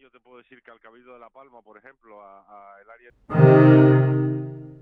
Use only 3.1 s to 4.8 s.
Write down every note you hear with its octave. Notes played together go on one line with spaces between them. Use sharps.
C3 D#3